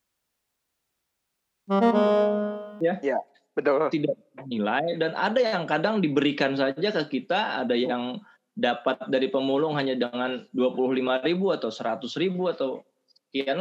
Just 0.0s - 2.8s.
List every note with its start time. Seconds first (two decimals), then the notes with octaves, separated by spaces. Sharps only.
1.70 G3
1.81 A#3
1.92 G#3